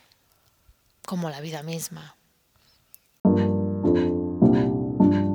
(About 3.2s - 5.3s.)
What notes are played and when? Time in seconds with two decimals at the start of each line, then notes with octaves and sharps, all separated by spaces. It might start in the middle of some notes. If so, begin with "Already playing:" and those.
3.25 G2 F3 A#3
3.83 F2 F3 D4
4.42 C2 A#2 G3 D4
5.00 G2 F3 D4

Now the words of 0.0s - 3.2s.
como la vida misma.